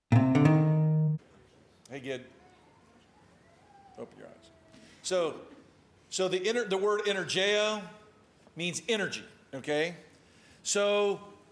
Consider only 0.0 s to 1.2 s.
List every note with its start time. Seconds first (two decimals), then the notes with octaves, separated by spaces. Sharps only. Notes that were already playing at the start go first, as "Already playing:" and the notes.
0.12 A#2
0.16 C3
0.35 D3
0.45 D#3